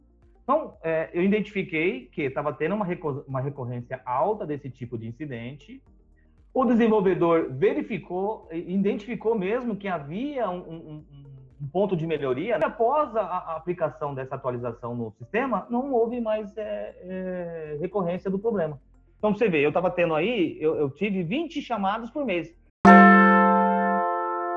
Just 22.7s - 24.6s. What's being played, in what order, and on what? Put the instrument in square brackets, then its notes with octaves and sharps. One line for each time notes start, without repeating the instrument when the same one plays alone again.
[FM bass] G3 [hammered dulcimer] F4 A4 C5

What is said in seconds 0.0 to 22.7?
Então, é, eu identifiquei que estava tendo uma, uma recorrência alta desse tipo de incidente. O desenvolvedor verificou, identificou mesmo que havia um, um, um um ponto de melhoria. Após a, a, aplicação dessa atualização no sistema, não houve mais é, é, recorrência do problema. Então, você vê, eu estava tendo aí, eu, eu, tive 20 chamados por mês.